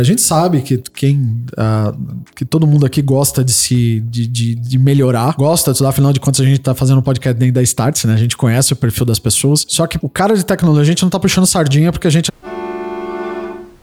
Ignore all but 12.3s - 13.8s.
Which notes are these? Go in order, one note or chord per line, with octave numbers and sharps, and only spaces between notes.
G3 A3 D4 F4 F#4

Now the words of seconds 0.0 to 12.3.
A gente sabe que quem uh, que todo mundo aqui gosta de se de, de, de melhorar, gosta de estudar, afinal de contas a gente tá fazendo um podcast dentro da Starts, né? A gente conhece o perfil das pessoas. Só que o cara de tecnologia, a gente não tá puxando sardinha porque a gente